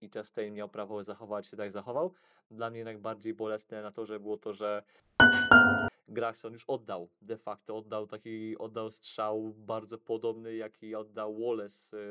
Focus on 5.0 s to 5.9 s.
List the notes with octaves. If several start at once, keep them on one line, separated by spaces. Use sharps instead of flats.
F#6
F6